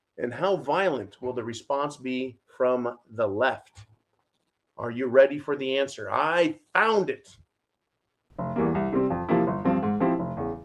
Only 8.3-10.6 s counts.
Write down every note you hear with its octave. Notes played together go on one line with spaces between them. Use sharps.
F1
E2 E3 G3 A#3
C2
C3 G3 C4
F2
C3 F3 A#3 E4
G1
G2 F3 C4
G#2
F3 C4 E4 G4
F1
E2 C#3